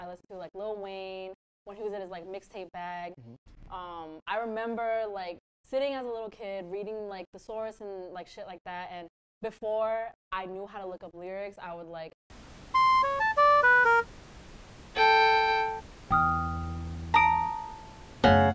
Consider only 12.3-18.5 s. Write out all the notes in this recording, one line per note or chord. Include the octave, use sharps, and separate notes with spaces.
C6
C#5
A5
D5
B4
A#4
A4 G5
E2 G5 D#6 F6
A5 A#5 D#6 D7
F#2 C#3 A3 F#5